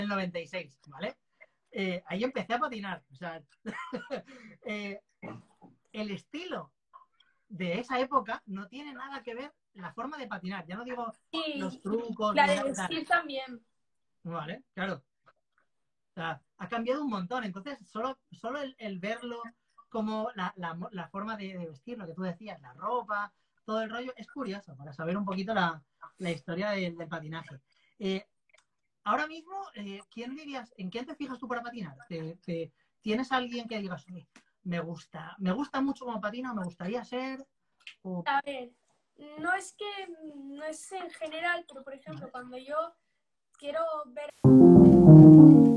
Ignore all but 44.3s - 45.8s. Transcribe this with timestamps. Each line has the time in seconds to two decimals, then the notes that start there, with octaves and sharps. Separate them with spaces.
44.44 C3
44.60 F3
44.75 C2
44.91 F3
45.06 D#3
45.22 D#3
45.38 C#4
45.54 A#3